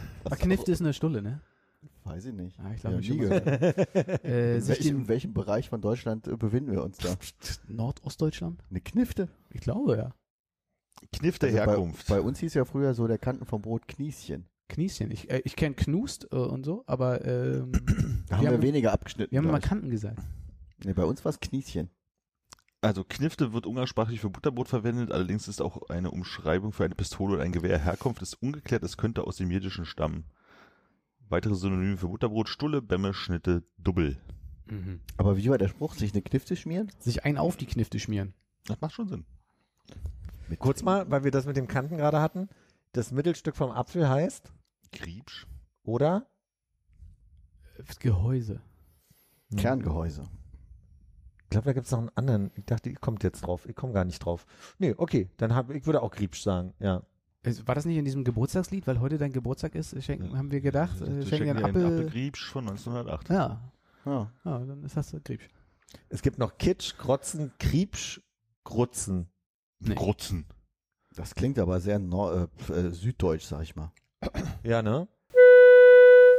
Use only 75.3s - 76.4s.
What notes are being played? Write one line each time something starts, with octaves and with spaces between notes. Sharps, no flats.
B4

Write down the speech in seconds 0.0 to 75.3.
Ah, Knifte ist eine Stulle, ne? Weiß ich nicht. Ah, ich Ja, glaube nie schon. gehört. Äh, In sich welchem, in welchem Bereich von Deutschland äh, befinden wir uns da? Nordostdeutschland? Eine Knifte. Ich glaube ja. Kniff der Also Herkunft. Bei, bei uns hieß ja früher so der Kanten vom Brot Knieschen. Knieschen. Ich, äh, ich kenne Knust äh, und so, aber ähm, Da haben wir, haben- weniger abgeschnitten. wir haben immer gleich. Kanten gesagt. Nee, bei uns war es Knieschen. Also Knifte wird umgangssprachlich für Butterbrot verwendet, allerdings ist auch eine Umschreibung für eine Pistole oder ein Gewehr. Herkunft ist ungeklärt, es könnte aus dem Jiddischen stammen. Weitere Synonyme für Butterbrot, Stulle, Bämme, Schnitte, Dubbel. Aber wie war der Spruch? Sich eine Knifte schmieren? Sich einen auf die Knifte schmieren. Das macht schon Sinn. Mit Kurz mal, weil wir das mit dem Kanten gerade hatten. Das Mittelstück vom Apfel heißt, Kriebsch. oder? Das Gehäuse. Kerngehäuse. Ich glaube, da gibt's noch einen anderen. Ich dachte, ihr kommt jetzt drauf. Ich komme gar nicht drauf. Nee, okay, dann hab, ich würde auch Griebsch sagen, ja. Es- War das nicht in diesem Geburtstagslied, weil heute dein Geburtstag ist? Schenken, haben wir gedacht, äh, Wir schenken dir einen schenken dir einen Apfel. Appelgriebsch von 1908. Ja, Ja. ja, dann ist das Griebsch. Es gibt noch Kitsch, Krotzen, Griebsch, Grutzen. Nee. Grutzen. Das klingt aber sehr nor äh, äh, süddeutsch, sag ich mal. Ja, ne?